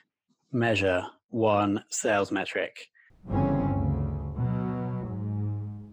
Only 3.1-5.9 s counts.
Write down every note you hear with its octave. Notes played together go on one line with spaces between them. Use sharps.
G1 G2 C#3 E3 C4 C#4
D2 C#3
B2 F#3
G#2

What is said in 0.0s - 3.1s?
measure one sales metric